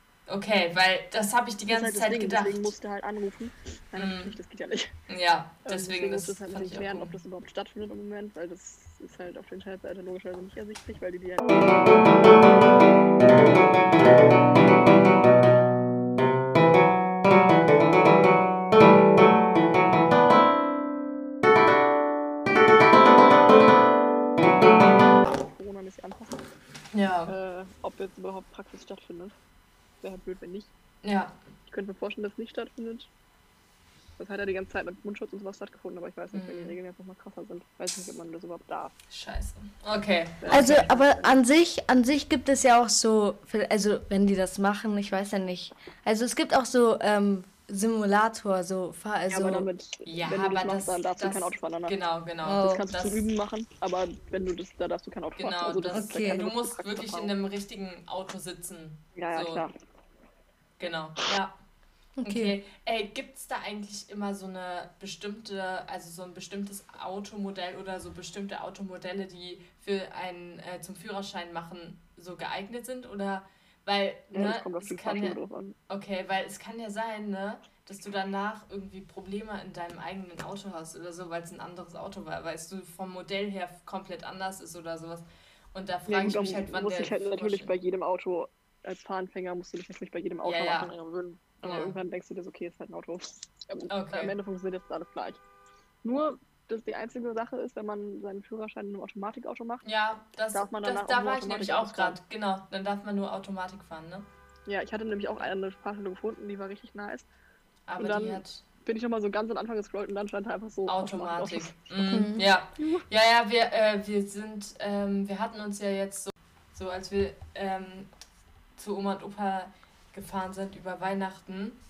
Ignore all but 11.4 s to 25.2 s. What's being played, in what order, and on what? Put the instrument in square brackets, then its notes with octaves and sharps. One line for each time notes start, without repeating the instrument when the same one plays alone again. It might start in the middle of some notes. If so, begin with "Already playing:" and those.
Already playing: [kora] A3 B3
E3 G3
G3
F#3
F#3 A3
E3 G3
F#3 A3
G3 B3
G3 B3
E3 G3
B2
C3
D3
E3
F#3
F#3
E3
C3
B2
D3
F#3
E3 G3
F#3
E3 G3
F#3
B2
B2
C3
E3
F#3
G3
F#3
E3
D3
E3
F#3
E3 G3
F#3
A3
E3 G3
F#3 A3
E3
F#3
E3
B3 D4
C4 E4
F#4 A4
E4 G4
D4 F#4
G4
F#4 A4
F#4 A4
E4 G4
C4 E4
B3 D4
C4 E4
B3 D4
A3 C4
E4
B3 D4
E3
F#3
F#3 A3
G3 B3
B3 D4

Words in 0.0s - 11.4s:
Okay, weil das habe ich die ist ganze halt Zeit Ding, gedacht. Deswegen musste halt anrufen. Nein, Mhm. nicht, das geht ja nicht. Ja, Ähm, deswegen, das musste es halt fand nicht klären, ob das überhaupt stattfindet im Moment, weil das ist halt auf der Internetseite logischerweise nicht ersichtlich, weil die die ja